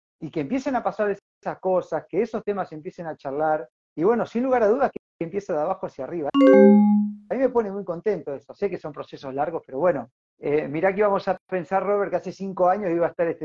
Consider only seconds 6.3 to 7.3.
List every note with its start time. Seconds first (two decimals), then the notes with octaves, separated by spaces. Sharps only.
6.34 C#4
6.41 C5
6.47 G4
6.53 G#3